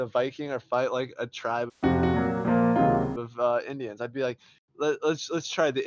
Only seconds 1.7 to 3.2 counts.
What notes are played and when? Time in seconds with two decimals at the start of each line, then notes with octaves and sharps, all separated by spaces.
1.83 F2 C3 F3 F#4
2.03 F#4
2.14 A#2 F#3 A#3
2.45 A#2 F3 A#3
2.76 C#2 C3 D#3 F#3 A#3 F4